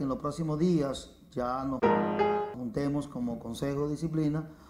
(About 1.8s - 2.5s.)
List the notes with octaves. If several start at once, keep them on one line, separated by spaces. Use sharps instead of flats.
G#1 G#2 F3 A#4
G#4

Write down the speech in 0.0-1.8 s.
en los próximos días ya nos